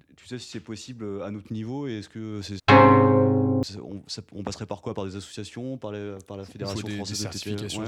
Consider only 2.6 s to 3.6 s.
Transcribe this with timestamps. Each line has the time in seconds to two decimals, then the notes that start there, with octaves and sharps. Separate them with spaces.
2.68 G#2 C3 C4 C#4 C#5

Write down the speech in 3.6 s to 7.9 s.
on, ça- on passerait par quoi? Par des associations Par, les- par la Il faut Fédération des, des française de TT? certifications Ouais.